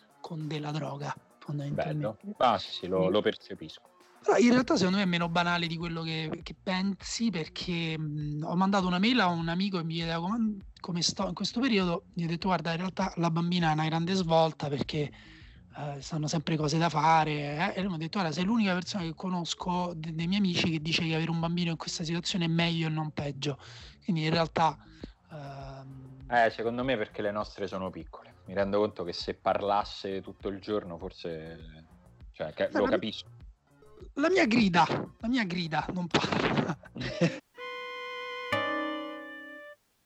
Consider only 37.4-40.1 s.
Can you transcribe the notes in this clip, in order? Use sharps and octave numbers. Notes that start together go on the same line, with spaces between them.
B4 C6
C#4 D#4 D5